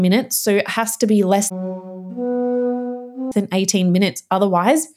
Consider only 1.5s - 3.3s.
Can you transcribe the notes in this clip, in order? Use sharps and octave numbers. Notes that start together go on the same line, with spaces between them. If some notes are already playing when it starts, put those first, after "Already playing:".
Already playing: F#3
A#3
B3
C4